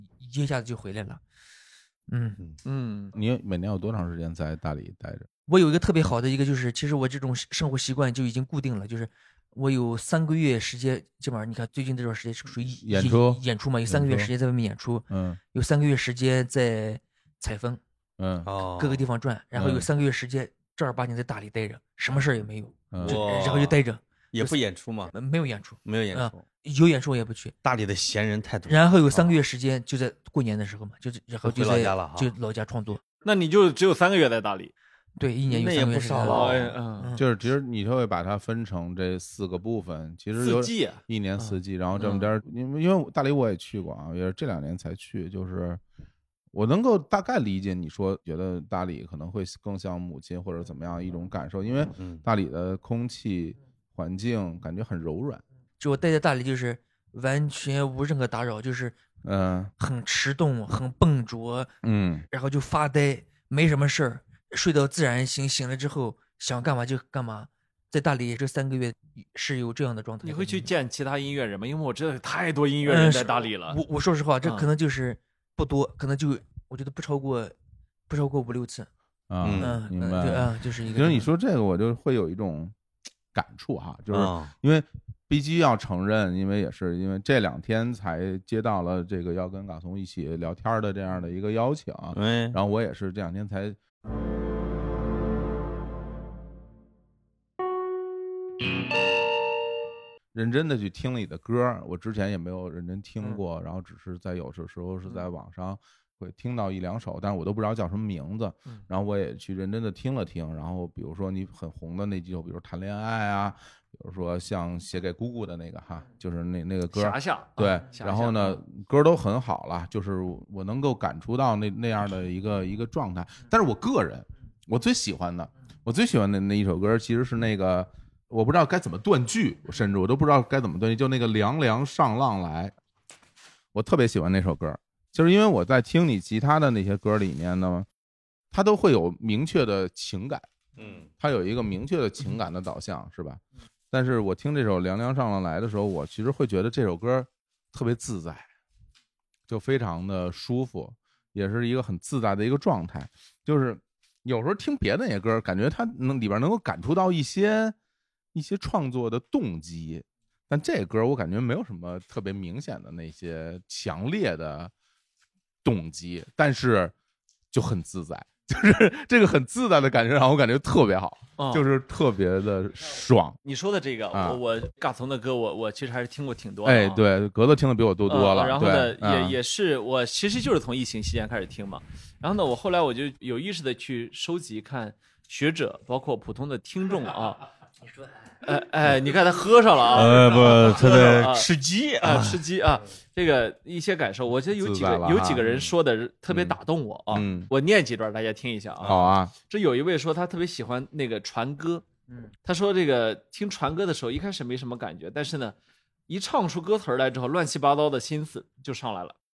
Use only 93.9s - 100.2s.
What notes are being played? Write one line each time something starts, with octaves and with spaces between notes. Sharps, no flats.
A1 F#2 D3 F3 A3
F#4
F#2 B2
A#4 D5 A5 A#5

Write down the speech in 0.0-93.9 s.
一下子就回来了。嗯，嗯你每年有多长时间在大理待着？我有一个特别好的一个，就是其实我这种生活习惯就已经固定了，就是我有三个月时间，基本上你看最近这段时间是属于演出演出嘛，有三个月时间在外面演出，嗯有三个月时间在采风，嗯哦，各个地方转，然后有嗯三个月时间正儿八经在大理待着，什么事儿也没有，嗯就然后就待着，也不演出嘛，没没有演出，没有演啊出。有演出我也不去。大理的闲人太多，然后有三个月时间就在过年的时候嘛，就是然后就老家了哈。就老家创作，那你就只有三个月在大理。对，一年有那也三个月时间不少了。就是其实你就会把它分成这四个部分，其实有四季啊一年四季，然后这么点儿，因为因为大理我也去过啊，也是这两年才去，就是我能够大概理解你说觉得大理可能会更像母亲或者怎么样一种感受，因为嗯。大理的空气环境感觉很柔软，就我待在大理就是完全无任何打扰，就是嗯很迟钝、很笨拙，嗯然后就发呆，没什么事儿，睡到自然醒，醒了之后想干嘛就干嘛。在大理这三个月是有这样的状态。你会去见其他音乐人吗？因为我知道有太多音乐人在大理了。我我说实话，这啊可能就是不多，可能就我觉得不超过不超过五六次。啊，嗯嗯，明白嗯对啊，就是一个。其实你说这个，我就会有一种感触哈，就是啊因为必须要承认，因为也是因为这两天才接到了这个要跟嘎松一起聊天的这样的一个邀请，哎，然后我也是这两天才